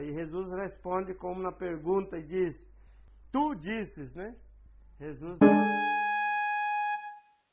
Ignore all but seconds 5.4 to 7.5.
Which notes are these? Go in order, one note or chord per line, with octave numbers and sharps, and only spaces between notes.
G#3 D4 A4 G#5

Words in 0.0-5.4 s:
E Jesus responde com uma pergunta e diz: Tu dizes, né? Jesus